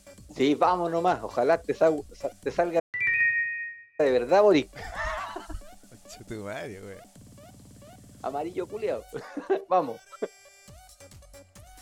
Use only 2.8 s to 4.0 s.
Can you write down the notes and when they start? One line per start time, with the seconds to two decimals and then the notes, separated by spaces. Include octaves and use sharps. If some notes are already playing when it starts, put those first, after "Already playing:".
2.94 B6
3.01 D7
3.07 A#6
3.14 D#7
3.20 A#6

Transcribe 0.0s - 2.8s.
Sí, vamos nomás. Ojalá te, sal- sa- te salga